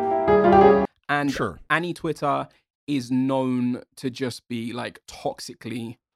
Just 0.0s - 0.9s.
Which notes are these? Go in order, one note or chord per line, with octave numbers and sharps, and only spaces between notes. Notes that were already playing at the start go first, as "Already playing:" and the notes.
Already playing: A#3 E4 G4
E4
G3 G#4
G3 F4
G4
C#4 G#4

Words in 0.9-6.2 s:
and Sure. anime Twitter is known to just be like toxically